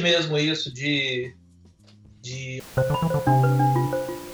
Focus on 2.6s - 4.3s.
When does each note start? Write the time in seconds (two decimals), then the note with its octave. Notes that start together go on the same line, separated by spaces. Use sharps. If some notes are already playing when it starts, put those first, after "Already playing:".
2.77 C3 C5
2.90 D3
2.94 B5
3.02 E3
3.10 D3 C5
3.27 C3 D4
3.43 B4
3.59 D4
3.76 F4
3.93 C5
4.09 F4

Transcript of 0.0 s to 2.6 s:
mesmo isso de, de